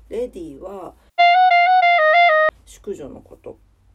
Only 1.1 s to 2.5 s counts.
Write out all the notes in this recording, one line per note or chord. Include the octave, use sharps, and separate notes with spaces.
F5
F#5
F5
F#5
F5
D#5
F5
D#5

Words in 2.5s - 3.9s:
淑女のこと。